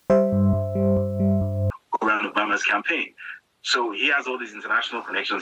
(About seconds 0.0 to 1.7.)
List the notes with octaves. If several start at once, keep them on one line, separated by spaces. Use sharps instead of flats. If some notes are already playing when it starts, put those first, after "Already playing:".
G3 C5 E5
G2
G2
G3
G2
G3
G2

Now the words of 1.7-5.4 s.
who ran Obama's campaign. So he has all these international connections.